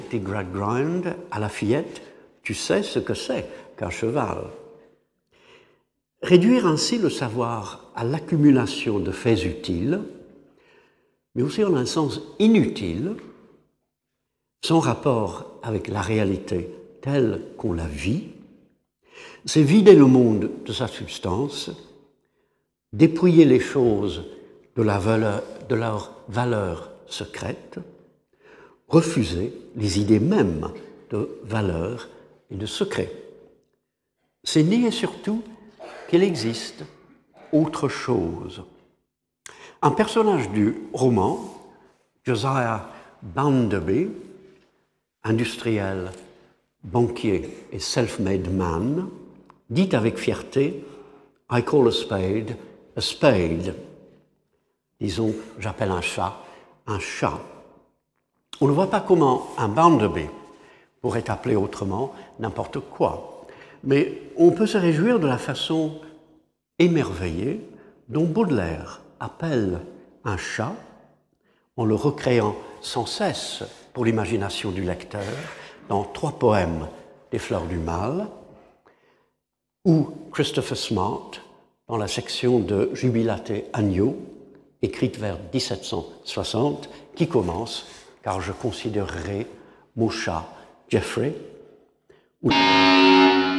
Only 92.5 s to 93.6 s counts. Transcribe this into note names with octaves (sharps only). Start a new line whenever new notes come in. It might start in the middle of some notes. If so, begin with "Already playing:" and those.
C#4 A#5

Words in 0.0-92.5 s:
dit Gradgrind à la fillette, tu sais ce que c'est qu'un cheval. Réduire ainsi le savoir à l'accumulation de faits utiles, mais aussi en un sens inutile, sans rapport avec la réalité telle qu'on la vit, c'est vider le monde de sa substance, dépouiller les choses de, de leur valeur secrète, refuser les idées mêmes de valeur et de secret. C'est nier surtout qu'il existe autre chose. Un personnage du roman, Josiah Bounderby, industriel, banquier et self-made man, dit avec fierté I call a spade a spade. Disons, j'appelle un chat un chat. On ne voit pas comment un Bounderby pourrait appeler autrement n'importe quoi. Mais on peut se réjouir de la façon émerveillée dont Baudelaire appelle un chat en le recréant sans cesse pour l'imagination du lecteur dans trois poèmes des Fleurs du Mal, ou Christopher Smart dans la section de Jubilaté Agneau, écrite vers 1760, qui commence car je considérerai mon chat Jeffrey, où